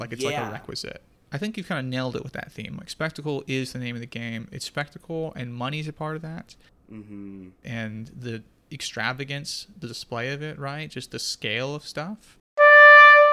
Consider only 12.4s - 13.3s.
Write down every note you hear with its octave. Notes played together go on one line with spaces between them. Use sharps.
D5